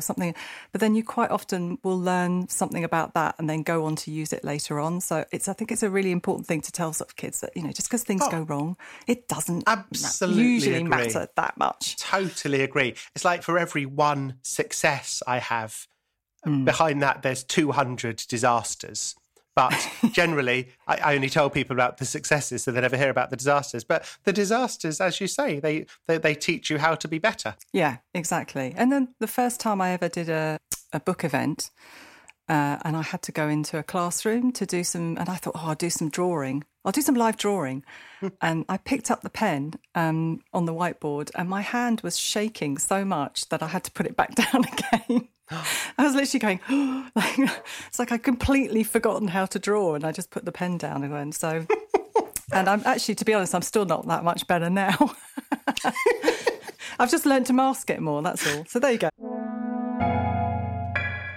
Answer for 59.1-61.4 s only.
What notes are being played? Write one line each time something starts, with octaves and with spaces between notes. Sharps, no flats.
A3 B3
F#2 A#2 F5 G#5 C#7
G#6 B6 D7